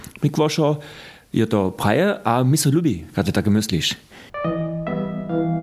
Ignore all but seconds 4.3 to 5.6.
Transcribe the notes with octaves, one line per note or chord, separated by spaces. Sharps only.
D5
E3 D#5
G3 B3 E5
E3 F5